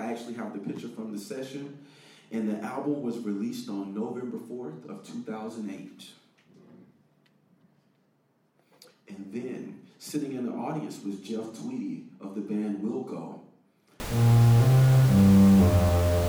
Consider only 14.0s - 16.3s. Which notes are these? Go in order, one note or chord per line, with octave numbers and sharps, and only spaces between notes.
A#2
C3
G2
F2